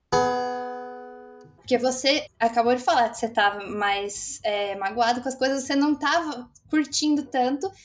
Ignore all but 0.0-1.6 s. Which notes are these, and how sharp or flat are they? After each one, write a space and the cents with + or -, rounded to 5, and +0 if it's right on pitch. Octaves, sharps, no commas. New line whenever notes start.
B3 +10 G#4 +25